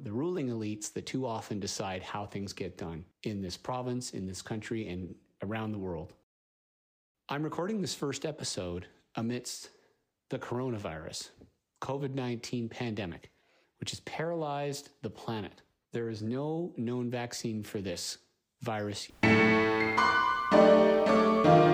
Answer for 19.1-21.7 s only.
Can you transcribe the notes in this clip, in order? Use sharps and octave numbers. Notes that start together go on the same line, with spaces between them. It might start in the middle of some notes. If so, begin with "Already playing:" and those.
A2 A3 B6 C#7 E7
C7
B5 C6 D6 F#6
A3 D#4 G4 D5
A3 C#5 D6
D#3 D#4 F4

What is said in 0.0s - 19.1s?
the ruling elites that too often decide how things get done in this province, in this country, and around the world. I'm recording this first episode amidst the coronavirus, COVID 19 pandemic, which has paralyzed the planet. There is no known vaccine for this virus